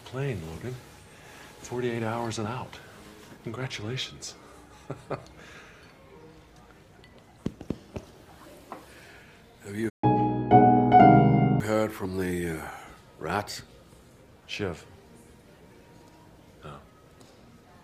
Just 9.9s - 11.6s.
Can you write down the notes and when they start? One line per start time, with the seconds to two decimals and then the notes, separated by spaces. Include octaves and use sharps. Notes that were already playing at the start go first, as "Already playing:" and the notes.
10.03 B1 B2 G#3 G#5
10.51 B1 B2 G#3 F#5
10.92 F#5
10.99 C#2 C3 D#3 G3 F5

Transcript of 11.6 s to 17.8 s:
heard from the uh, rats? Shiv. No.